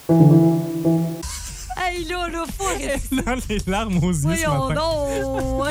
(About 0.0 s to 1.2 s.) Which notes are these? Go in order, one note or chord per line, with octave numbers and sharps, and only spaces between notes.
E3
D3
E3
E3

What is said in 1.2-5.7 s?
Hey, là, là, faut. Là, les larmes aux yeux Voyons donc.